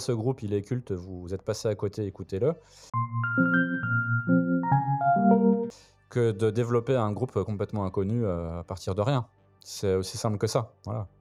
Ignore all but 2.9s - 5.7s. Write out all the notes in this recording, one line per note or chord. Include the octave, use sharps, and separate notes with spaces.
A#2 C6
F6
F3 C4
F6
G6
A#2 F6
F3 C4
A#5
C#3 G#5
F5
G3 A#3
A#4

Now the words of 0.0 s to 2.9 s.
ce groupe, il est culte, vous, vous êtes passé à côté, écoutez-le,